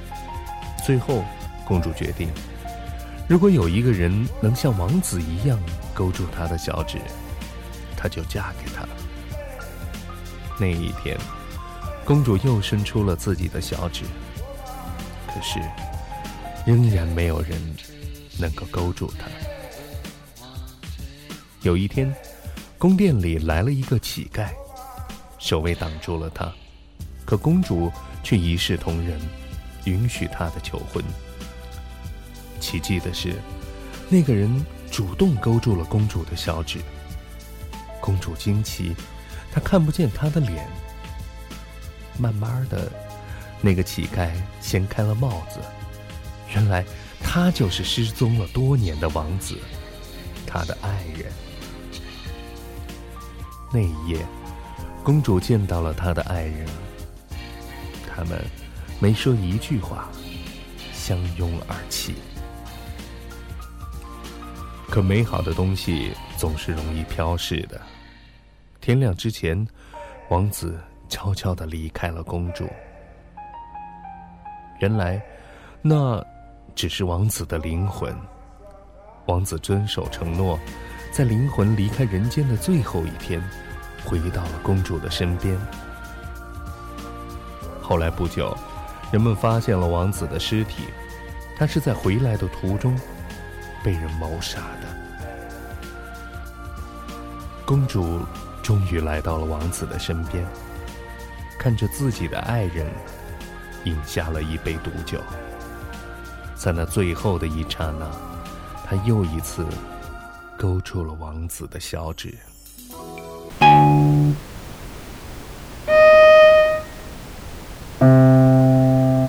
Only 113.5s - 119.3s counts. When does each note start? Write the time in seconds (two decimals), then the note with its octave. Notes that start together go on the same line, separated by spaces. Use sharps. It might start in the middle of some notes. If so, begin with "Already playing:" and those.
113.61 D2 G#5
115.90 D#5
118.01 C3